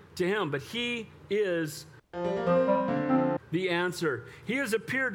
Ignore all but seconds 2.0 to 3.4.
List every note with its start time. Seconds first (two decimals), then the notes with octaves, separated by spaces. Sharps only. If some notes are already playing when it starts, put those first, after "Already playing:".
2.13 F3
2.24 G3
2.36 A#3
2.47 F3 C4
2.68 G3
2.88 D3 A#3
3.09 F3 C4